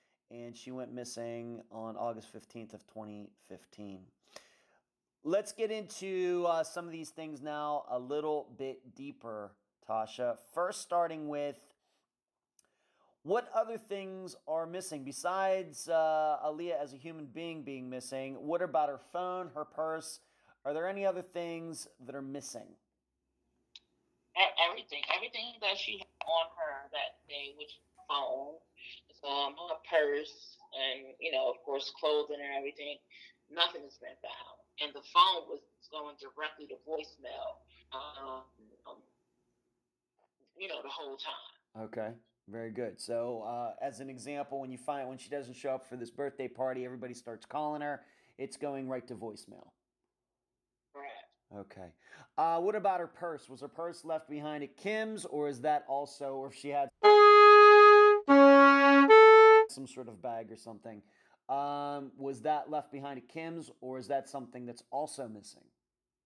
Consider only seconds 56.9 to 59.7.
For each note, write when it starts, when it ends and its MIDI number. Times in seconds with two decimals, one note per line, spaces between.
57.03 58.14 68
58.29 59.03 61
59.09 59.60 69